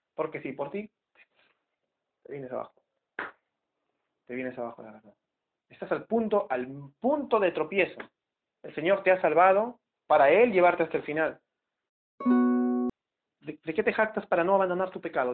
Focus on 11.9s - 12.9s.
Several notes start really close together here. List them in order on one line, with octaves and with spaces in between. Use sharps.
C#5 B3 F#4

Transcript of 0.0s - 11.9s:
Porque si por ti, te vienes abajo. Te vienes abajo, la verdad. Estás al punto, al punto de tropiezo. El Señor te ha salvado para Él llevarte hasta el final.